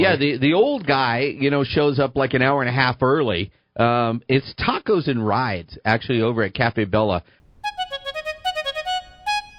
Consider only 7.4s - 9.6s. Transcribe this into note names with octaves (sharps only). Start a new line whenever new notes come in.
G#5
F#5
C#5
C#5
D#5
D#5
F#5
D#5
C#5
D#5
F#5
G#5